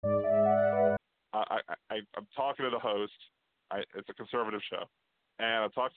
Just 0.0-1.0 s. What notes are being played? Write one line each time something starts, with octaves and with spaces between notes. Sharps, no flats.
G#2 G#3 D5
E5
E5
F#5
E5
F#5
B4